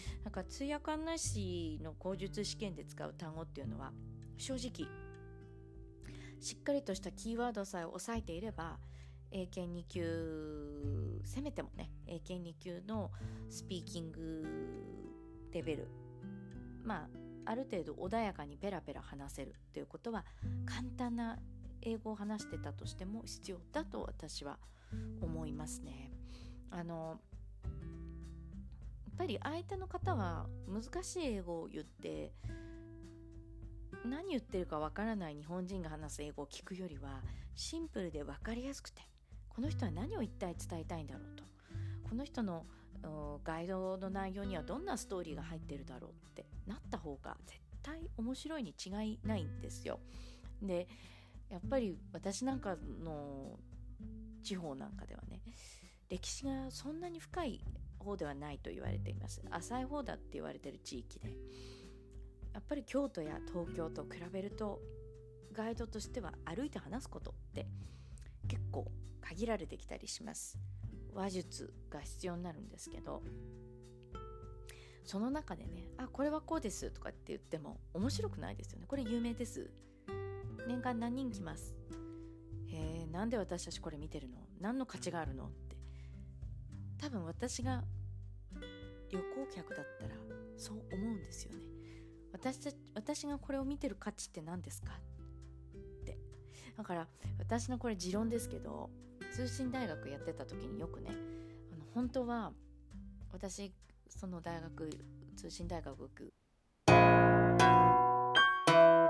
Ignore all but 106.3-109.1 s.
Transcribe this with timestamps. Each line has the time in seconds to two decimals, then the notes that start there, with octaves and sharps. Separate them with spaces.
106.88 A#1 G#3 F4 B5
107.59 B2
108.35 C#6 G6 G7
108.67 E3